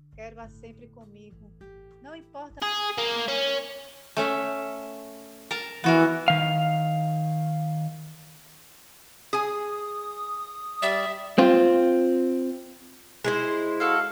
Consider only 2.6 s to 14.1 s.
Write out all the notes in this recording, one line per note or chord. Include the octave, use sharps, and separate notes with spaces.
G#4
A#3
C#4
A3 C#4 E5
A#4 A5 A#5
E3 B3 F#4 A#4
D#3 F5
G#4 G#5 D#6
G3 D5 E5
C4 F4
G#3 E4 C5
F#4 A4 F5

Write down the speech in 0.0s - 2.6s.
Quero-a sempre comigo. Não importa